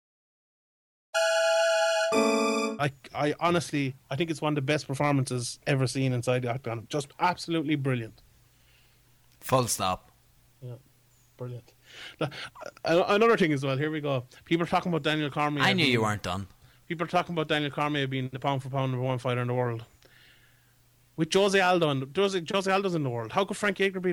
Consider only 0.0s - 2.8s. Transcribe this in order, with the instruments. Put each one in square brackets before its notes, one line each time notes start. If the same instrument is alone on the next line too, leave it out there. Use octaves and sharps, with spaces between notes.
[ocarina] E5 [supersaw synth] G#5 F6 F#6
[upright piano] A3 A#3 C#4 [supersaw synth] D6 D#7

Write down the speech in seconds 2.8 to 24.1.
I, I honestly, I think it's one of the best performances ever seen inside the octagon. Just absolutely brilliant. Full stop. Yeah, brilliant. Now, Another thing as well. Here we go. People are talking about Daniel Cormier. I knew you being- weren't done. People are talking about Daniel Cormier being the pound for pound number one fighter in the world. With Jose Aldo and Jose, Jose Aldo's in the world, how could Frank Edgar be